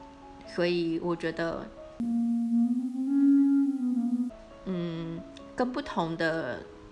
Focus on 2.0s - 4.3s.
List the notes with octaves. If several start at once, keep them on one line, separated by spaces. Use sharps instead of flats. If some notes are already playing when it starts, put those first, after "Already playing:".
Already playing: A#3
A#3
B3
C4
C4
C#4
C4
B3
A#3
B3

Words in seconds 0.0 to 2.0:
所以我觉得，